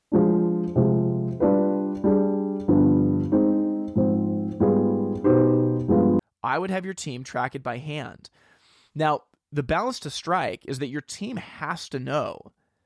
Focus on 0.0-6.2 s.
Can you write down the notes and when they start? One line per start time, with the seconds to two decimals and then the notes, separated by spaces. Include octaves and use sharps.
0.12 F3 G#3 D4
0.76 C3 F3 G#3
1.40 G3 D4 F4 B4
2.04 G3 D4 G#4
2.68 G2 D3 F3 B3
3.32 G#3 C4 D#4
3.96 G#2 F3 C4
4.60 G#2 G3 B3 F4 G#4
5.24 B2 B3 D#4 G4 C5
5.88 G2 F3 G#3 B3 F4